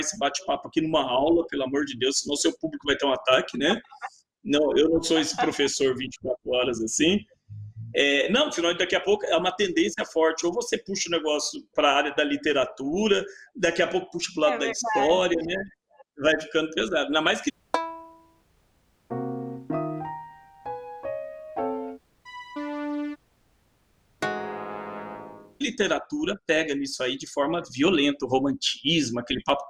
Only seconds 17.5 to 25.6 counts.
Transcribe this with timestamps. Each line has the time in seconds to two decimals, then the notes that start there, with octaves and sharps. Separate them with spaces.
17.74 E4
19.10 C3 A#3 F#4
19.70 D#3 F4 E5 D#6
20.00 G5 A#5
20.65 B4 G#5
21.03 C#5 D#5
21.56 C4 A4 C#5 F5 G5
22.25 B5
22.56 D4
24.22 A1 G#2 G#3 F#4